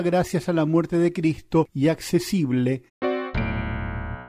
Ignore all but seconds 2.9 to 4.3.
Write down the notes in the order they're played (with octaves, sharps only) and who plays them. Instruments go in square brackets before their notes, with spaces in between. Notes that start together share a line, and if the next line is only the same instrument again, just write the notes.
[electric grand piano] C4 F#4 D5
[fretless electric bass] D#1 A2 [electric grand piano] B1 D7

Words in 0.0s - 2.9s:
gracias a la muerte de Cristo y accesible